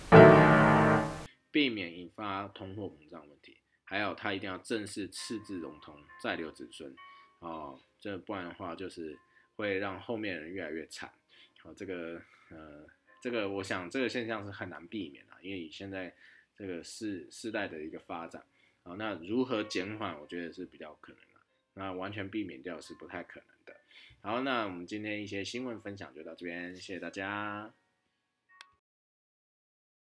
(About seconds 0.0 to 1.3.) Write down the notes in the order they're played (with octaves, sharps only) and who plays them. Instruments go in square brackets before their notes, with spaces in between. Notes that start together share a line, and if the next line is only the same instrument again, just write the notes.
[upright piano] A1 A2 D3 D#3 F#3 E5